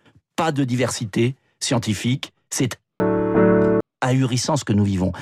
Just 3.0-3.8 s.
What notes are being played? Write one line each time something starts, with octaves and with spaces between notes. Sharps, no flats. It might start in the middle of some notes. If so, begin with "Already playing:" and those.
Already playing: A2 F#3 A3 D4
A2 F#3 A3 D4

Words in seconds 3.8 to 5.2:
ahurissant ce que nous vivons.